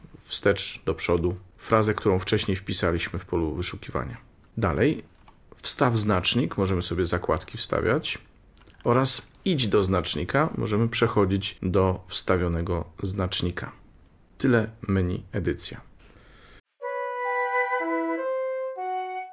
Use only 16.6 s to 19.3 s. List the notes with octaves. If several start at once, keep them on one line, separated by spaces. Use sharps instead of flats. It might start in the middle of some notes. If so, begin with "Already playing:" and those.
B4 C#5
G5
E4
C5
F#4 F#5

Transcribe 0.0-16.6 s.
wstecz, do przodu frazę, którą wcześniej wpisaliśmy w polu wyszukiwania. Dalej, wstaw znacznik, możemy sobie zakładki wstawiać oraz idź do znacznika, możemy przechodzić do wstawionego znacznika. Tyle menu edycja.